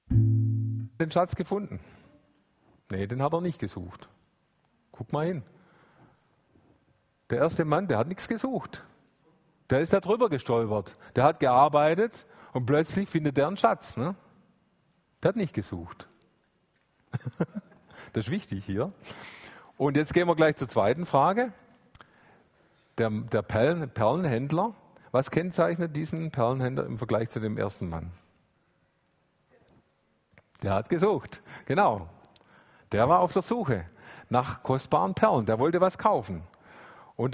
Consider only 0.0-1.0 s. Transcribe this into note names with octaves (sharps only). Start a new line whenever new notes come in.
A2 C4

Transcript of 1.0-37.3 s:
den Schatz gefunden? Nee, den hat er nicht gesucht. Guck mal hin. Der erste Mann, der hat nichts gesucht. Der ist da drüber gestolpert. Der hat gearbeitet und plötzlich findet er einen Schatz. Ne? Der hat nicht gesucht. Das ist wichtig hier. Und jetzt gehen wir gleich zur zweiten Frage. Der, der Perlen, Perlenhändler, was kennzeichnet diesen Perlenhändler im Vergleich zu dem ersten Mann? Der hat gesucht, genau. Der war auf der Suche nach kostbaren Perlen, der wollte was kaufen. Und